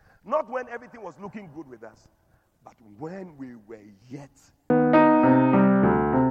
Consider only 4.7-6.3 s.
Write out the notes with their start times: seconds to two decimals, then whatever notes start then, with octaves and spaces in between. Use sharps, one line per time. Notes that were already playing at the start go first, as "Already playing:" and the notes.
Already playing: D#3 B3
4.93 D#4
5.23 C3
5.53 G3
5.83 D2
6.13 C3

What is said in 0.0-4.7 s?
Not when everything was looking good with us. But when we were yet